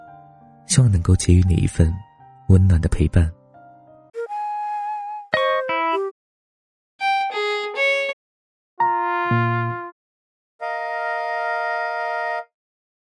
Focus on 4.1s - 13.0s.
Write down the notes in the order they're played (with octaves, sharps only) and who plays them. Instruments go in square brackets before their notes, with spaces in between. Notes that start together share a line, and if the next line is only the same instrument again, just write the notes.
[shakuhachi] A#4
G#5
[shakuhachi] C5 [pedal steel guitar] D#5 C#6
[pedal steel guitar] E4
[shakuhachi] G4
[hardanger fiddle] G5
G#4
C#5
[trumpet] F4 [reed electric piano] A#5
[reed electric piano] A#2
[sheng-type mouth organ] A#4 D#5 F5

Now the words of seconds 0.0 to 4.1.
希望能够给予你一份温暖的陪伴。